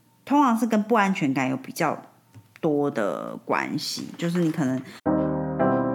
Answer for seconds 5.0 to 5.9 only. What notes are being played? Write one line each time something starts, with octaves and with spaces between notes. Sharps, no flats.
D#2 D#3 G3 C4 D#4
B2 G3 C4 E4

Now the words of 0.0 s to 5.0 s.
通常是跟不安全感有比较多的关系。就是你可能